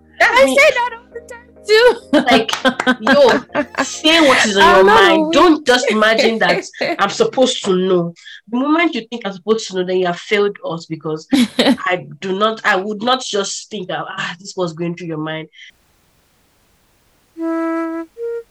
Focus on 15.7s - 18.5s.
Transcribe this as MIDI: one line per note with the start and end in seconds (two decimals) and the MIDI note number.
17.37 18.01 64
18.18 18.38 70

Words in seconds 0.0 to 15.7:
I say that all the time too. like, yo, say what is on your mind. Don't just imagine that I'm supposed to know. The moment you think I'm supposed to know, then you have failed us because I do not, I would not just think that ah, this was going through your mind.